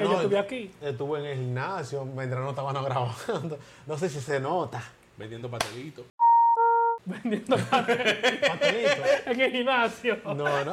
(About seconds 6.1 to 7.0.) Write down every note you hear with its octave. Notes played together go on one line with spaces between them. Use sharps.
A#5
A#4